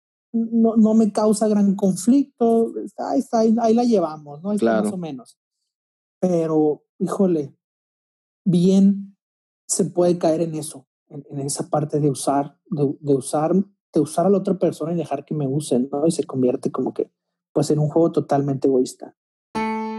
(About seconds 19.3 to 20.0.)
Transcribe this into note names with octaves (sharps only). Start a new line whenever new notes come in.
A3 A4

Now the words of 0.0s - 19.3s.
no, no, me causa gran conflicto, ahí, está, ahí, la llevamos, ¿no? más o menos. Pero, híjole, bien se puede caer en eso, en, esa parte de usar, de, de usar de usar a la otra persona y dejar que me usen, ¿no? Y se convierte como que, pues, en un juego totalmente egoísta.